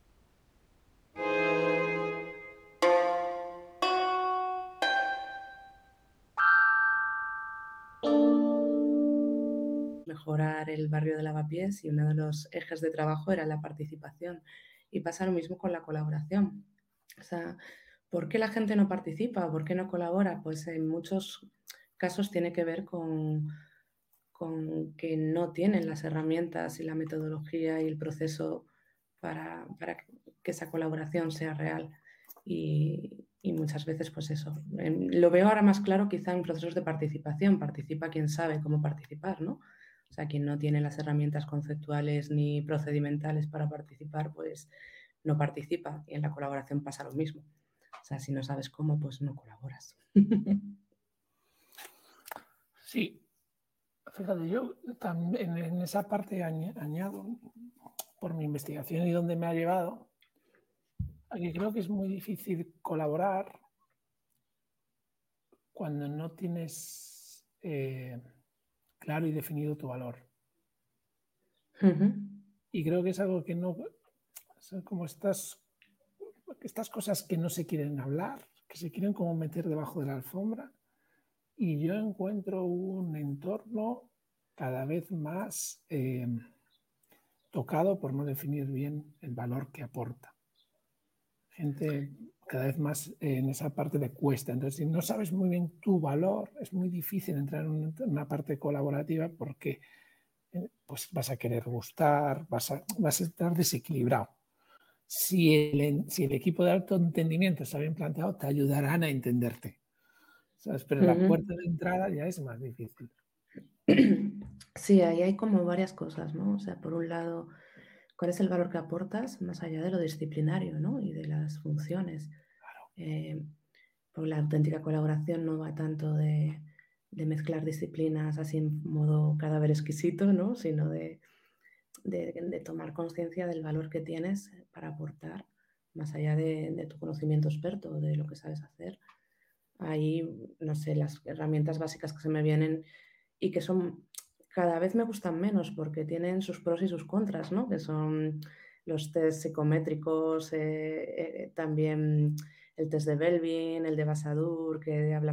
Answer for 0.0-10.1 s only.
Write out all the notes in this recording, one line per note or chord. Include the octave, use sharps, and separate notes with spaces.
E3 D#4 G#4 C5
F3
F#4
G5
A5 D6 E6 F6 G6
A#3 D4 A4 D5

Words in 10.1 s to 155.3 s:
mejorar el barrio de Lavapiés y uno de los ejes de trabajo era la participación. Y pasa lo mismo con la colaboración. O sea, ¿por qué la gente no participa? ¿Por qué no colabora? Pues en muchos casos tiene que ver con, con que no tienen las herramientas y la metodología y el proceso para, que esa colaboración sea real. Y, y, muchas veces, pues eso, lo veo ahora más claro quizá en procesos de participación. Participa quien sabe cómo participar, ¿no? O sea, quien no tiene las herramientas conceptuales ni procedimentales para participar, pues no participa. Y en la colaboración pasa lo mismo. O sea, si no sabes cómo, pues no colaboras. Sí. Fíjate, yo también en esa parte añado, por mi investigación y donde me ha llevado, que creo que es muy difícil colaborar cuando no tienes eh, claro y definido tu valor. Y creo que es algo que no, como estas, estas cosas que no se quieren hablar, que se quieren como meter debajo de la alfombra. Y yo encuentro un entorno cada vez más eh, tocado por no definir bien el valor que aporta. Gente cada vez más en esa parte de cuesta. Entonces, si no sabes muy bien tu valor, es muy difícil entrar en una parte colaborativa porque eh, pues vas a querer gustar, vas a, vas a estar desequilibrado. Si el, si el equipo de alto entendimiento está bien planteado, te ayudarán a entenderte. ¿sabes? Pero la puerta de entrada ya es más difícil. Sí, ahí hay como varias cosas, ¿no? O sea, por un lado, ¿cuál es el valor que aportas más allá de lo disciplinario, ¿no? Y de las funciones. Eh, porque la auténtica colaboración no va tanto de, mezclar disciplinas así en modo cadáver exquisito, ¿no? sino de, tomar conciencia del valor que tienes para aportar, más allá de, tu conocimiento experto, de lo que sabes hacer. Ahí, no sé, las herramientas básicas que se me vienen y que son cada vez me gustan menos porque tienen sus pros y sus contras, ¿no? Que son los test psicométricos, eh, eh, también el test de Belvin, el de Basadur, que habla